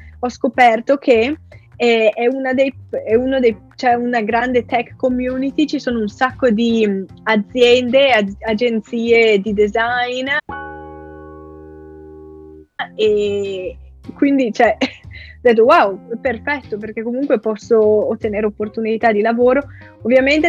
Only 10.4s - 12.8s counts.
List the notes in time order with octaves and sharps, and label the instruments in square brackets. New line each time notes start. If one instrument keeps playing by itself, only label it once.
[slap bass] D#2 [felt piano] G#5 C#6 F#6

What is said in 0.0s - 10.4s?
ho scoperto che è, è, una dei, è uno dei, c'è una grande tech community, ci sono un sacco di mm, aziende, ag- agenzie di design